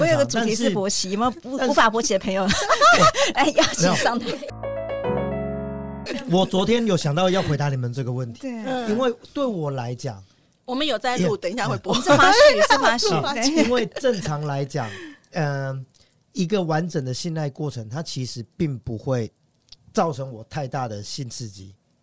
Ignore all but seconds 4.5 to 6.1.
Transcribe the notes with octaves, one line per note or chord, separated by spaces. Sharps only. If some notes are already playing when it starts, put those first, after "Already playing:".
Already playing: A1 A2
C#5
E5
C#5
C#2 C#3 F#3 B4
C#5
E5